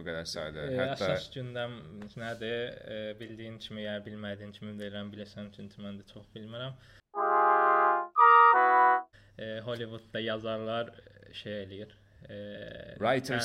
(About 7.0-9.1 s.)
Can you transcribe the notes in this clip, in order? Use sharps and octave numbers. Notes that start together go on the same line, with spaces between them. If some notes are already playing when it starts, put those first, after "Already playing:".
G#3 F4 G4 G#4
A#4 A#5 D6 D#6
B3 E4 F#4 B4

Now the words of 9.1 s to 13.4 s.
E, Hollywoodda yazarlar e, şey eləyir. E, Writers